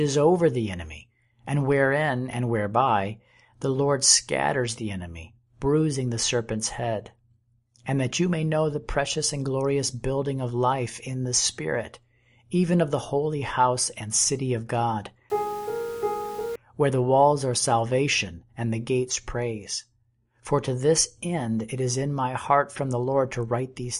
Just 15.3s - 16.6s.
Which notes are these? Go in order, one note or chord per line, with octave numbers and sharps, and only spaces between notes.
G#4
A#4
G#4
A#4